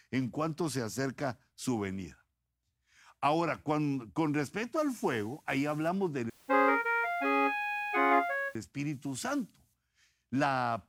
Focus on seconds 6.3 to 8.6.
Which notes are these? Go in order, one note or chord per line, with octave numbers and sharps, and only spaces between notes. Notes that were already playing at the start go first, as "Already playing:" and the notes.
C#4 G#4 C5
A#4
A#4
F5
C#4 G#4 G#5
C#4 F4 G#4 F#5
F5
C#5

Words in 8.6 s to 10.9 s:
Espíritu Santo. La